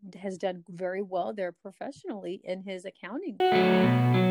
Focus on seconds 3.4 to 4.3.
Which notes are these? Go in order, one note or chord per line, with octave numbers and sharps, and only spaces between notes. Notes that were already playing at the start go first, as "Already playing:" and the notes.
Already playing: F#4
F#3 A3
B2
F#3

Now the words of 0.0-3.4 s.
has done very well there professionally in his accounting